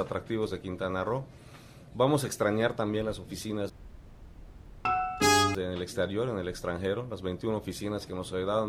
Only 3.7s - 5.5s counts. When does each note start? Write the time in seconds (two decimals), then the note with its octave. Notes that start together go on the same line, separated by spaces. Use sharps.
4.85 F#5 E6 E7
5.21 G2 G#4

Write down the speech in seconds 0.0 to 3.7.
atractivos de Quintana Roo. Vamos a extrañar también las oficinas